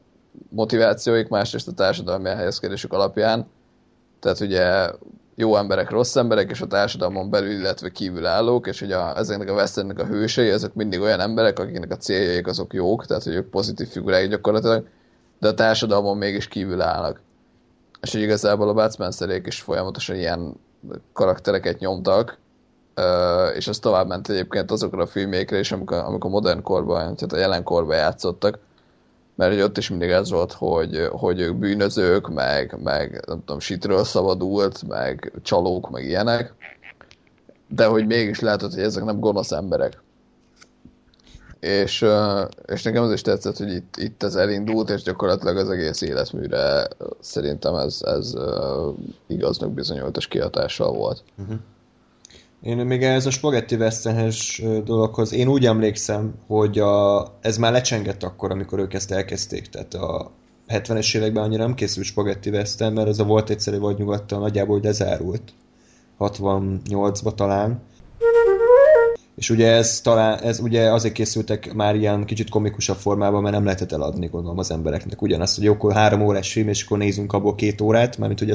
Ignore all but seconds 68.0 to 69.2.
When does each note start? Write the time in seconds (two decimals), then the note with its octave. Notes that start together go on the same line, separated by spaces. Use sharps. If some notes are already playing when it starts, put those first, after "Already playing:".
68.21 A#4
68.34 A#4
68.46 G4
68.59 A#4
68.68 B4
68.77 C#5
68.85 D#5
68.95 A#4